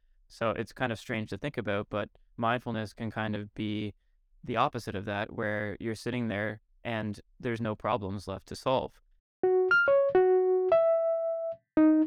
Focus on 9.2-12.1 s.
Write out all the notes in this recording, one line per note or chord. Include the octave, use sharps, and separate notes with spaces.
F#4
F6
C#5
F#4
E5
D#4